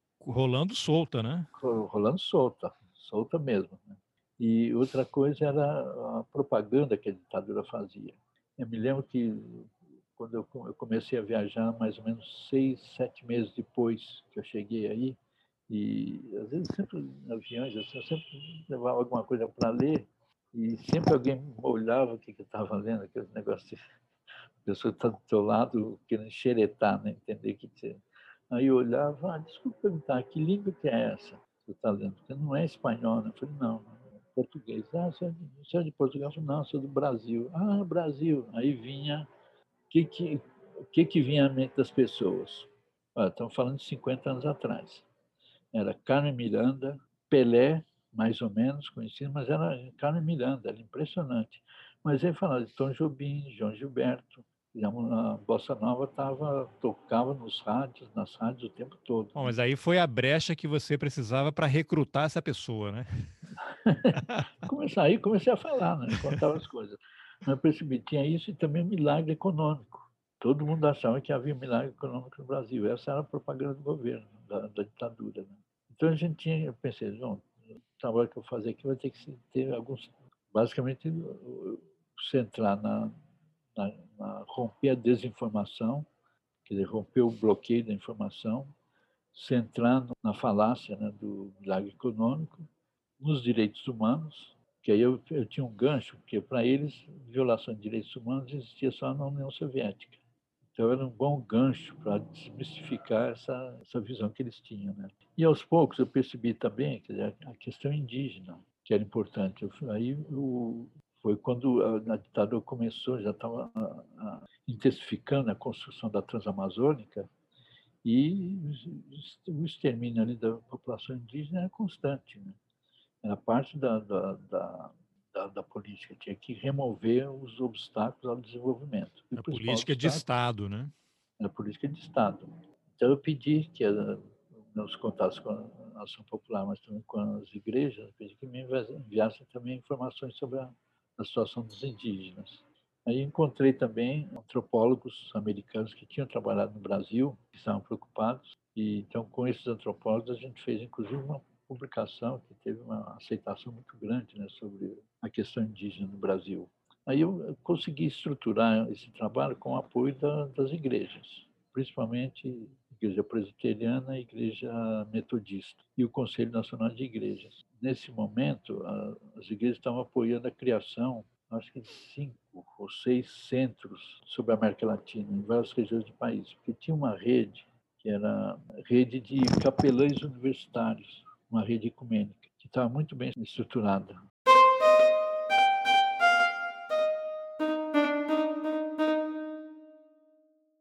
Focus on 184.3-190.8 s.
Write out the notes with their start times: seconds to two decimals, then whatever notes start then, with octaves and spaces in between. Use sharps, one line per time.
184.47 C5
184.81 D#5
185.50 G5
185.85 G5
186.20 F5
186.90 D#5
187.60 D#4
187.94 D4
188.29 D#4
188.64 D#4
188.99 D#4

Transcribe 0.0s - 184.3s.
rolando solta, né? Rolando solta, solta mesmo. Né? E outra coisa era a propaganda que a ditadura fazia. Eu me lembro que quando eu comecei a viajar, mais ou menos seis, sete meses depois que eu cheguei aí, e às vezes sempre em aviões, assim, eu sempre levava alguma coisa para ler, e sempre alguém olhava o que, que eu estava lendo, aquele negócio de a pessoa está do teu lado querendo xeretar, né? entender o que você... Aí eu olhava, ah, desculpa perguntar, que língua que é essa que você está lendo? Porque não é espanhol, né? Eu falei, não, português. Ah, você é, você é de Portugal? Não, sou do Brasil. Ah, Brasil. Aí vinha, o que que, que que vinha à mente das pessoas? Olha, estamos falando de 50 anos atrás. Era Carmen Miranda, Pelé, mais ou menos conhecido, mas era Carmen Miranda, era impressionante. Mas aí falava de Tom Jobim, João Gilberto, a bossa nova tava tocava nos rádios, nas rádios o tempo todo. Bom, mas aí foi a brecha que você precisava para recrutar essa pessoa, né? comecei aí comecei a falar, né? Contava as coisas. Mas eu percebi tinha isso e também um milagre econômico. Todo mundo achava que havia um milagre econômico no Brasil. Essa era a propaganda do governo, da, da ditadura. Né? Então a gente tinha, eu pensei, bom, o trabalho que eu fazer aqui vai ter que ter alguns, basicamente centrar na, na, na romper a desinformação, quer dizer, romper o bloqueio da informação, centrando na falácia né, do milagre econômico, nos direitos humanos, que aí eu, eu tinha um gancho, porque para eles violação de direitos humanos existia só na União Soviética. Então era um bom gancho para desmistificar essa, essa visão que eles tinham. Né? E aos poucos eu percebi também que a questão indígena, que era importante. Eu, aí o, foi quando a, a ditadura começou, já estava intensificando a construção da Transamazônica, e o extermínio da população indígena era constante. Né? Era parte da, da, da, da, da política, tinha que remover os obstáculos ao desenvolvimento. A política de Estado, né? A política de Estado. Então eu pedi que nos contatos com a ação popular, mas também com as igrejas, pedi que me enviassem também informações sobre a, a situação dos indígenas. Aí encontrei também antropólogos americanos que tinham trabalhado no Brasil, que estavam preocupados. E então, com esses antropólogos, a gente fez inclusive uma publicação que teve uma aceitação muito grande né, sobre a questão indígena no Brasil. Aí eu consegui estruturar esse trabalho com o apoio da, das igrejas, principalmente Igreja Presbiteriana e Igreja Metodista e o Conselho Nacional de Igrejas. Nesse momento, a, as igrejas estavam apoiando a criação acho que cinco ou seis centros sobre a América Latina, em várias regiões do país, porque tinha uma rede, que era rede de capelães universitários, uma rede ecumênica, que estava muito bem estruturada.